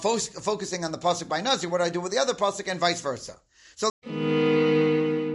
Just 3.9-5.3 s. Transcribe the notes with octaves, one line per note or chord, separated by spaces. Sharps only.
D#3 G#3 B3